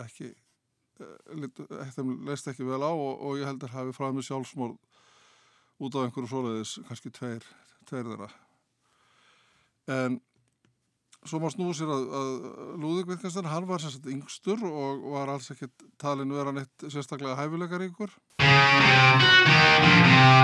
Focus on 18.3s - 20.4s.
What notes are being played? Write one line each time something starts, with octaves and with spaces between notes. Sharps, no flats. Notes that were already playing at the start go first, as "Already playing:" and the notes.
C#3
C3
F#4
D#3 G4
A#2 F3
C3